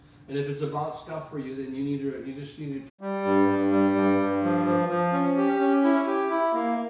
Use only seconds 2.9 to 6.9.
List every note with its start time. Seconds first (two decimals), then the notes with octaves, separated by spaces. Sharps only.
3.01 G3
3.25 G2
3.49 G2
3.71 G3
3.95 G2
4.18 G2
4.43 F3
4.65 F3
4.89 F3
5.13 C#4
5.37 G4
5.60 C#4
5.84 E4
6.06 G4
6.30 E4
6.53 A#3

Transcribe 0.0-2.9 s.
And if it's about stuff for you, then you need to you just need to